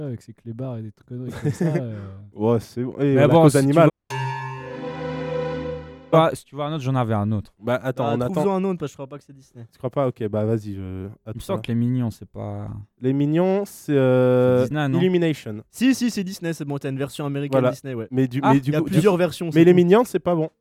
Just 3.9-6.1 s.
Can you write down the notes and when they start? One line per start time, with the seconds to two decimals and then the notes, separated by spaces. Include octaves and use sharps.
4.10 C3 A5 A#5
4.52 D#2 C4 B4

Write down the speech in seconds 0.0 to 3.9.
avec ces clébards et des trucs conneries comme ça. euh. Ouais, c'est bon. Et Mais bon, si tu, animale, hein.